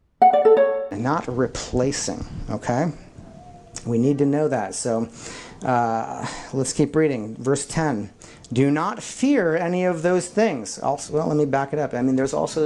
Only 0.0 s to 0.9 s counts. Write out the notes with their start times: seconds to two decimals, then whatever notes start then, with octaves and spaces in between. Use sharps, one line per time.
0.22 F#5
0.33 D5
0.45 A4
0.57 C#5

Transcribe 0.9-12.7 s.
and not replacing, okay? We need to know that. So uh, let's keep reading. Verse 10. Do not fear any of those things. Also, well, let me back it up. I mean, there's also